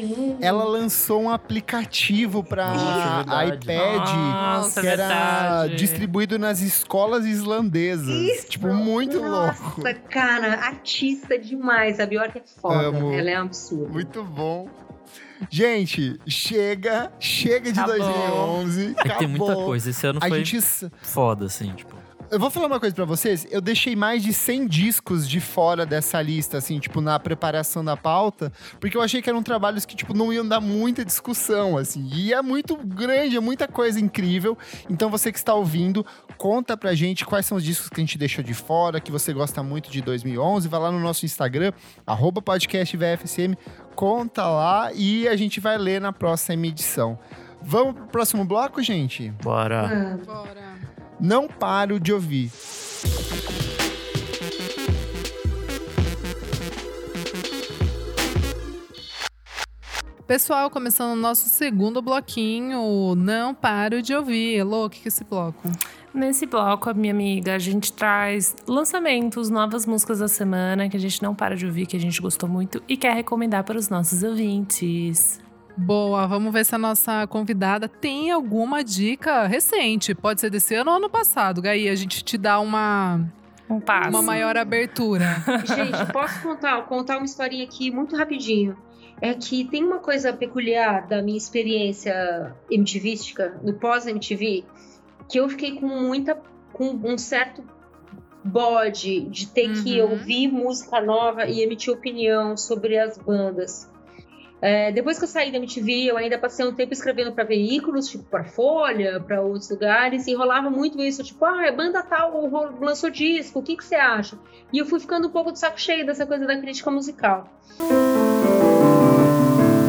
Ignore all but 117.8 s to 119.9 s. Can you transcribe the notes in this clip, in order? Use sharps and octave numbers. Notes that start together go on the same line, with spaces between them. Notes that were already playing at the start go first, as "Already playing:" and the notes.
Already playing: E4
C4
A3
G3
E3
D3
C3
D3
C3
A2